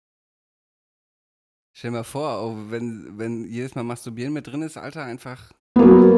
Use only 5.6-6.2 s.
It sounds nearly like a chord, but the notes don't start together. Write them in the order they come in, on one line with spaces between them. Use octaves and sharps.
B3 A#3 F#3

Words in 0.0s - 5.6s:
stell dir mal vor, oh, wenn, wenn jedes Mal Masturbieren mit drin ist, Alter, einfach,